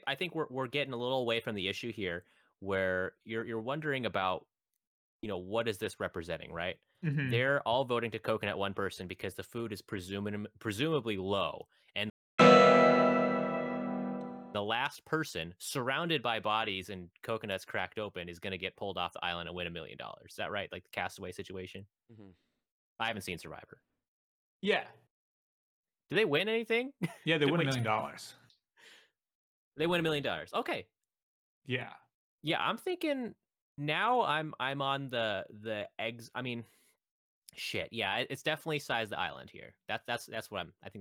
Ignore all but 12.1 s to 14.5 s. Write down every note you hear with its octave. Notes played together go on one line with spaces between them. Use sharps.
D#2 B2 E3 G3 B3 E5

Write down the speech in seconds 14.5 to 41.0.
the last person, surrounded by bodies and coconuts cracked open, is going to get pulled off the island and win a million dollars. Is that right? Like the castaway situation. Mhm. I haven't seen Survivor. Yeah, Do they win anything? yeah, they Did win a million dollars. They win a million dollars. Okay, Yeah, yeah i'm thinking now i'm i'm on the the eggs i mean shit yeah it's definitely size the island here that's that's that's what i'm i think